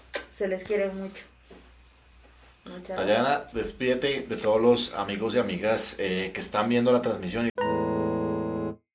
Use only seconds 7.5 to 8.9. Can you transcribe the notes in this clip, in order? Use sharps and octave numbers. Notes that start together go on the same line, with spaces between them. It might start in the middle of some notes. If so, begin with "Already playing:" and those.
E2 A2 G#3 B4 A#5